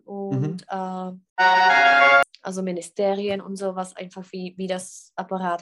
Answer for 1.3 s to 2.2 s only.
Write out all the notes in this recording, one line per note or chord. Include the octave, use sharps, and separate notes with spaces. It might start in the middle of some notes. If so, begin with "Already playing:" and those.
F#5 A#5
F#5 A#5
F5 G#5
F5 G#5
C#5 F5